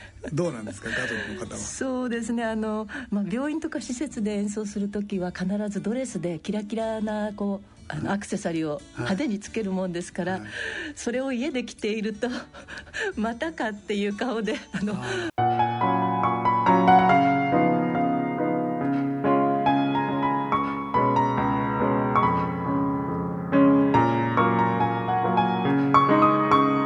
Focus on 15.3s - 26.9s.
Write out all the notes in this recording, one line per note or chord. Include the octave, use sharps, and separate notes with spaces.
A#2 F#5
G#5
F#3 C#4 F4 B5
B5
A#2 C#6
B5
F#3 C#4 F4 A#5
F#5
F#5
C#3 F5
F3 B3 D#4
C#3 F5
F3 B3 D#4
C#3
G#3 C#4 F4
C#3 G#5
A#5
G#3 C#4 F4
B5
C#2 C#6
B2 G#3 C#4 B5
A#5
C#2
B2 G#3 C#4
C#6
F2 B5
C#3 G#3 C#4
F2
C#3 G#3 C#4
A#2 A#5
F#3 A#3 F4 C#6
A#5
A#2 G#5
F#5
F#3 A#3 F4
G#5
C#3
C#6
G#3 D#4
D#6
C#3 C#6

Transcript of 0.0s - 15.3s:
どうなんですか家族の方は？そうですね。あの、まあ、病院とか施設で演奏する時は必ずドレスでキラキラなこうあのアクセサリーを派手につけるもんですから、はい、それを家で着ているとまたかっていう顔であの